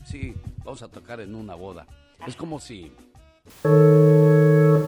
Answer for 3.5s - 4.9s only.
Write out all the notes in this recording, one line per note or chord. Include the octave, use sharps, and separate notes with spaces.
D#3 A4 C#5